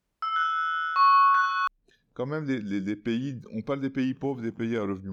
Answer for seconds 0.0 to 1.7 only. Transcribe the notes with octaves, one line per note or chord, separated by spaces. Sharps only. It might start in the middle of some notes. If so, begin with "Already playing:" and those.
E6
F#6
C#6
F#6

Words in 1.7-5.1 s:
quand même, les, les, les, pays, on parle des pays pauvres, des pays à revenus